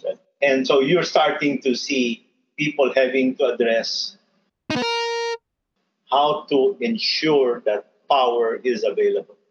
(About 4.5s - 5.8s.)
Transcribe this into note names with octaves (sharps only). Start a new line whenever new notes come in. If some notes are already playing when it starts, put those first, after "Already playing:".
D#4
B3
A#4